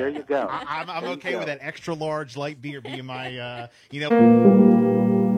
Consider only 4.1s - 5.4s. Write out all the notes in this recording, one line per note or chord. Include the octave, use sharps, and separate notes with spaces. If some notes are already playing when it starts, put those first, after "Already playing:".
Already playing: A#3 B3
A#2
G3